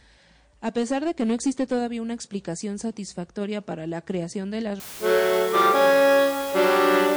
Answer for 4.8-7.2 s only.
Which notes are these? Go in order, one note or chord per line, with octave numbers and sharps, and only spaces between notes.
F#3 A3
F3 G3 D6
C#4
F#3 G3 D4